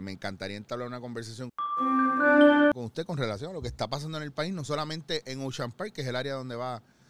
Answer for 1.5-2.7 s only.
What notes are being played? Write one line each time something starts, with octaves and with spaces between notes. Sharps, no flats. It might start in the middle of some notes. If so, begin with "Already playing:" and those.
D6
C4 D6
G6
D4 F#6
G7